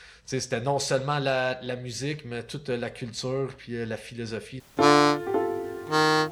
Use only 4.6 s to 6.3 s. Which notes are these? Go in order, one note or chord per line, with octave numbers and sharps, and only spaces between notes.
D3 F4 A4
G4
F4 A4
D#3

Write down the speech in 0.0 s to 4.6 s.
sais, C'était non seulement la, la musique, mais toute la culture puis euh, la philosophie